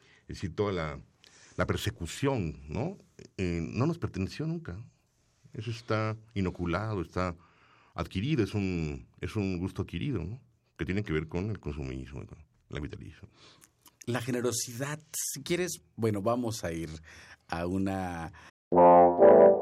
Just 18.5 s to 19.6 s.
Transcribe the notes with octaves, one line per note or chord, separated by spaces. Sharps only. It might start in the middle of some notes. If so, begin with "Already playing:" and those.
F2
E2 A2 G3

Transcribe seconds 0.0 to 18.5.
es decir, toda la, la persecución, ¿no? no nos perteneció nunca. Eso está inoculado, está adquirido, es un, es un gusto adquirido, ¿no? que tiene que ver con el consumismo, con la vitalización. La generosidad, si quieres, bueno, vamos a ir a una,